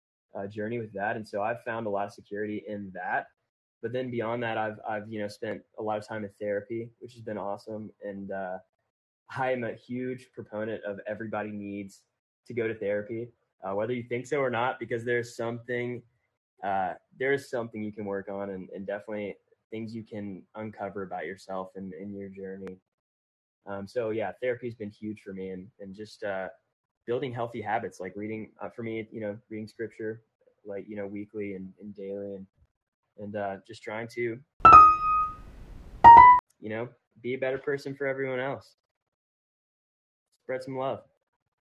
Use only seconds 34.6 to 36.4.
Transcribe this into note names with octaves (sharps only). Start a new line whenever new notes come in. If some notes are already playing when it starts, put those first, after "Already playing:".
E6
D#6
A#5
B5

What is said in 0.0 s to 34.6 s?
uh, journey with that, and so I've found a lot of security in that. But then beyond that, I've I've you know spent a lot of time in therapy, which has been awesome, and uh, I am a huge proponent of everybody needs to go to therapy, uh, whether you think so or not, because there's something uh, there is something you can work on. And, and, definitely things you can uncover about yourself and in your journey. Um, so yeah, therapy has been huge for me and, and just, uh, building healthy habits, like reading, uh, for me, you know, reading scripture, like, you know, weekly and, and daily and, and, uh, just trying to,